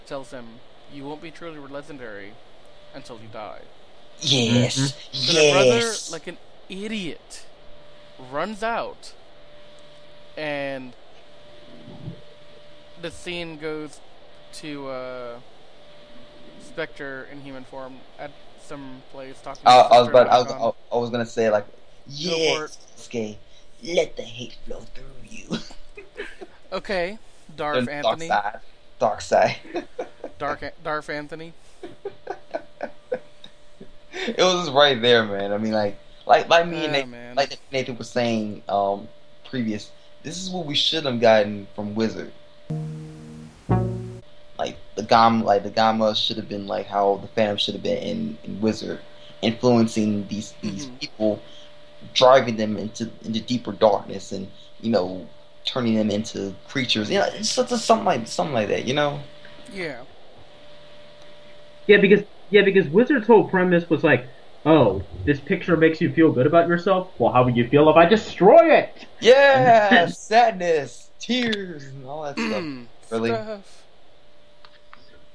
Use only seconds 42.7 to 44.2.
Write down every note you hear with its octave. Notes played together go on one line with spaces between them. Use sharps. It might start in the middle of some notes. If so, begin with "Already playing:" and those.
Already playing: D#3 A#3
A#1 A#2 F#3